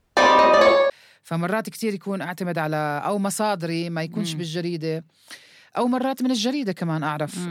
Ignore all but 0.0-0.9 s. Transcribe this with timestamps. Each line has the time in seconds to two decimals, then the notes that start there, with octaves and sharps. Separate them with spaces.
0.17 G3 C4 D#4 D5
0.39 D#5
0.54 D5
0.61 C#5